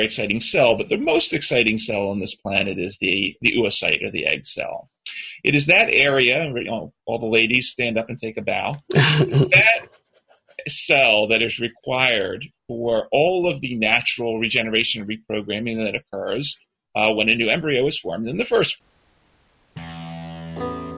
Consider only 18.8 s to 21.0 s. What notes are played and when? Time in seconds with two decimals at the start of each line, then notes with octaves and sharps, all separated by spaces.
19.77 E2
20.57 A1 B3